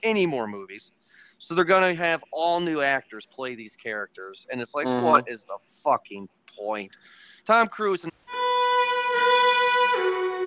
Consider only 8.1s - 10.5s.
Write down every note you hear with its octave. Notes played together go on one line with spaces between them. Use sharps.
B4
B4
F#4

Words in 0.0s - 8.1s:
any more movies. So they're gonna have all new actors play these characters, and it's like, Mhm. what is the fucking point? Tom Cruise did